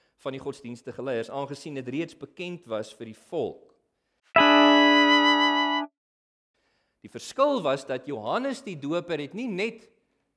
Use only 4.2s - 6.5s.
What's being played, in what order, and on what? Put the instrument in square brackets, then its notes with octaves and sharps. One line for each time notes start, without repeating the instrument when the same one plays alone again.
[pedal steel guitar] D4 G#4 E5 [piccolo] B5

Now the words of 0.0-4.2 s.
van die godsdienstige leiers aangesien dit reeds bekend was vir die volk.